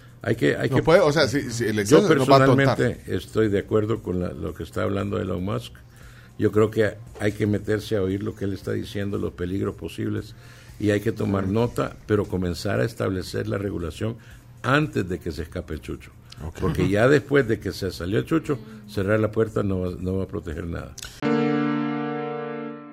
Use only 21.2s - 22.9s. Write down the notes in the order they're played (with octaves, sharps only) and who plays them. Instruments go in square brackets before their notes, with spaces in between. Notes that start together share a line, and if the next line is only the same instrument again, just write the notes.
[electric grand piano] D3 A#3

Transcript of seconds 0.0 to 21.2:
Hay que, hay No que puede, o sea, si, si el Yo va a personalmente estoy de acuerdo con la- lo que está hablando Elon Musk. Yo creo que hay que meterse a oír lo que él está diciendo, los peligros posibles, y hay que tomar nota, pero comenzar a establecer la regulación antes de que se escape el chucho. Porque ya después de que se salió el chucho, cerrar la puerta no va, no va a proteger nada.